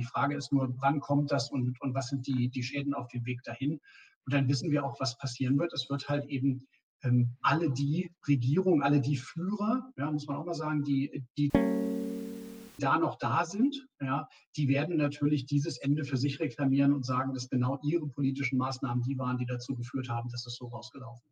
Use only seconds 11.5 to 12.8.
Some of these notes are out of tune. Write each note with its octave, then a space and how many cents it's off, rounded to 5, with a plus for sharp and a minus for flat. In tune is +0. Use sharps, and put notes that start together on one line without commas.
G3 -35 A#3 -45 C#4 -10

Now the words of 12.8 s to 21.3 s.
da noch da sind, ja, die werden natürlich dieses Ende für sich reklamieren und sagen, dass genau ihre politischen Maßnahmen die waren, die dazu geführt haben, dass es so rausgelaufen